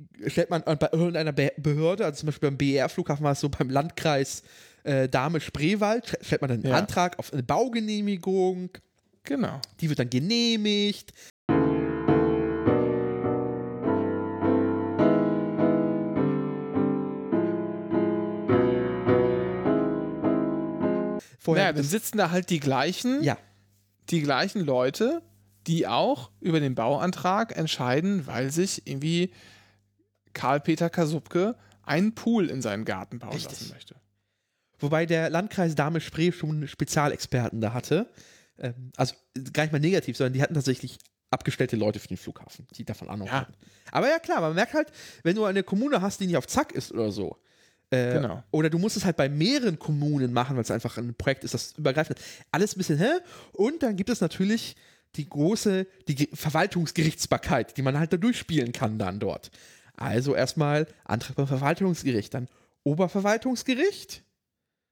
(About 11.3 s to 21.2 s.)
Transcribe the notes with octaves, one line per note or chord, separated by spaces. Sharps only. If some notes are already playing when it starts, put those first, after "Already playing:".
D#2 C#3 E3 A3
D#2 C#3 E3 A3
B2 F#3 A#3 D4 F#4
B2 F#3 A#3 D4 F#4
G2 E3 A3 C4
G2 E3 A3 C4
D#3 G#3 B3 E4
D#3 G#3 B3 E4
D3 G3 C4
D3 G3 C4
A2 F3 G#3
A2 F3 G#3
C#2 B2 F#3 B3
C#2 B2 F#3 B3
D#3 G#3 C4 E4 G#4
D#3 G#3 C4 E4 G#4
F3 G#3 C4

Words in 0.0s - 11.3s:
stellt man bei irgendeiner Behörde, also zum Beispiel beim BER-Flughafen war es so, beim Landkreis äh, Dahme-Spreewald, stellt man dann einen ja. Antrag auf eine Baugenehmigung. Genau. Die wird dann genehmigt.